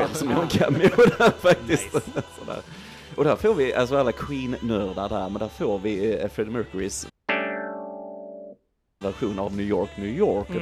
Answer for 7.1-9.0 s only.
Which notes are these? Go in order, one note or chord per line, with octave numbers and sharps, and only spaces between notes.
G3 A3 C#4 D4